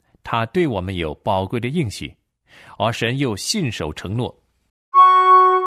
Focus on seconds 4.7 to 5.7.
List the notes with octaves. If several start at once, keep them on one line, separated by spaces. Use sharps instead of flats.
F#4 C#6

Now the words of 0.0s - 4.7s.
他对我们有宝贵的应许，而神又信守承诺，